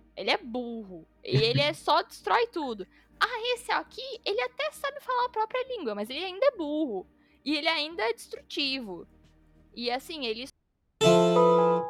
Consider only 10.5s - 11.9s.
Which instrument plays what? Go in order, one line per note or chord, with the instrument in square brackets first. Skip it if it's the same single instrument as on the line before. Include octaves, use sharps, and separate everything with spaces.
[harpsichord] F3 E4 A4
[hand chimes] B4 B5 D#6
G#5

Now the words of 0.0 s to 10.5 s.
Ele é burro. E ele é só destrói tudo. Ah, esse aqui, ele até sabe falar a própria língua, mas ele ainda é burro. E ele ainda é destrutivo. E assim, eles